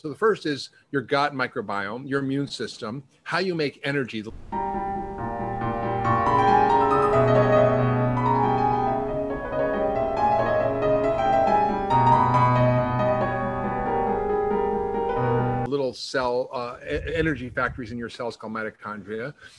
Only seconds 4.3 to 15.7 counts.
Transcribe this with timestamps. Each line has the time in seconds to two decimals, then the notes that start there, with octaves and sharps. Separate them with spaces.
4.52 G3 A#5
4.74 G3
4.96 G3
5.18 A#2
5.39 G3
5.61 A#2
5.83 G3
6.04 A#2 C#6
6.26 C#3 B5
6.38 G5
6.47 G3 G#5
6.69 C#3 A#5
6.81 E6
6.91 C#3 D#6
7.02 D#6
7.13 B2 E5
7.27 D#5
7.35 G3 C#5
7.42 D#5
7.52 D#5
7.56 B2 E5
7.78 B2
8.00 C#3
8.17 B5
8.21 C#3 A#5
8.34 G#5
8.43 G3 G5
8.58 G#5
8.65 C#3
8.72 G5
8.87 C#3 E5
9.08 C#3 D#5
9.30 C#3 C#5
9.45 B4
9.52 C#3 D#5
9.59 C#5
9.73 G3 D#5
9.95 A#2 E5
10.17 A#2 G#5
10.31 E5
10.38 A#2 C#5
10.46 D#5
10.60 C#3 E5
10.82 C#3 D#5
11.04 C#3 E5
11.18 G5
11.25 C#3
11.32 E5
11.47 G3 G#5
11.69 G3
11.90 B2 A#5
12.06 A#5
12.12 B2 B5
12.34 B2 B5
12.55 B2 D#5
12.77 B2
12.99 G3 D#5
13.21 G3 C#5
13.42 G3
13.64 G3 B4
13.86 G3 A#4
14.07 G3 G#4
14.29 G3 G#4
14.50 G3 A#4
14.72 G3
14.94 G3 A#4
15.09 B4
15.16 B2
15.23 A#4
15.37 G3 A#4